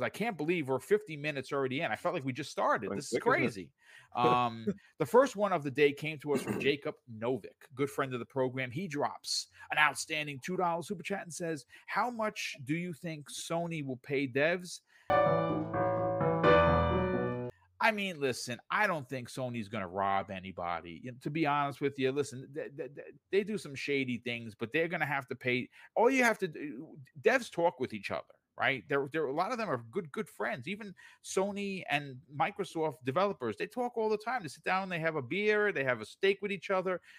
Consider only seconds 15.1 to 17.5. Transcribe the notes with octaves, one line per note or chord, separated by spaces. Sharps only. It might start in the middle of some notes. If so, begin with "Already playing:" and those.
Already playing: A1 D5 F#5
E3
A2
A1
A1
E3
E2 B4 D5
E1
F#3
B2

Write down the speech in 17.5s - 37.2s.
I mean, listen, I don't think Sony's going to rob anybody. You know, to be honest with you, listen, they, they, they do some shady things, but they're going to have to pay. All you have to do, devs talk with each other right? There, there, a lot of them are good, good friends. Even Sony and Microsoft developers, they talk all the time. They sit down, they have a beer, they have a steak with each other.